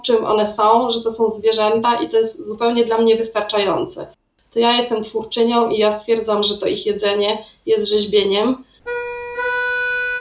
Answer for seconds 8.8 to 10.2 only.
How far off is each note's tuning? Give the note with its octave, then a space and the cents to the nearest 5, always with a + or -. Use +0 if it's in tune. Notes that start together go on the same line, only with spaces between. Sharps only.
B4 -40
B4 +0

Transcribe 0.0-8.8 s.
czym one są, że to są zwierzęta i to jest zupełnie dla mnie wystarczające. To ja jestem twórczynią i ja stwierdzam, że to ich jedzenie jest rzeźbieniem,